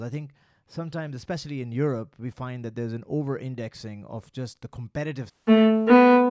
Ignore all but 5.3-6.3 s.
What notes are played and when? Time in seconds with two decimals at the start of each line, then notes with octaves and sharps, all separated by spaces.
5.48 A3
5.88 B3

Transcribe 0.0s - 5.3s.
I think sometimes, especially in Europe, we find that there's an over indexing of just the competitive